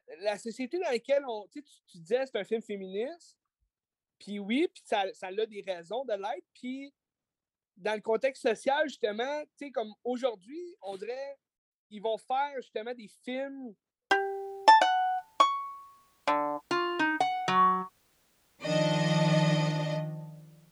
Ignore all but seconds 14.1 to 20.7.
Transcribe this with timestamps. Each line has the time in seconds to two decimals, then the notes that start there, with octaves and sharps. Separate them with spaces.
14.11 G4
14.68 A5
14.81 F#5
15.40 C#6
16.27 D3
16.71 F4
16.99 D#4
17.20 F#5
17.48 F#3
18.63 D#3 F3 D4 D#5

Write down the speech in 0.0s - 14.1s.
la société dans laquelle on. Tu, tu disais c'est un film féministe. Puis oui, puis ça, ça a des raisons de l'être. Puis dans le contexte social, justement, tu sais, comme aujourd'hui, on dirait ils vont faire justement des films